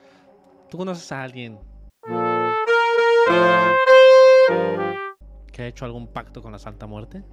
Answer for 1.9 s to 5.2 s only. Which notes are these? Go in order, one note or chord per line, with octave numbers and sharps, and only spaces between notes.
A#2 F3 A4
A#4
A#4
A2 F3 C5
C5
G2 F3 A#4
G4